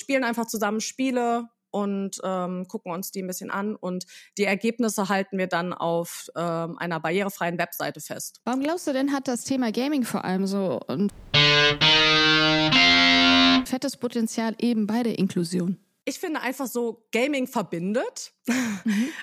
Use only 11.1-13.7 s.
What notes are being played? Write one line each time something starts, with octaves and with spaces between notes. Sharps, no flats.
D3
D#3
C4 F5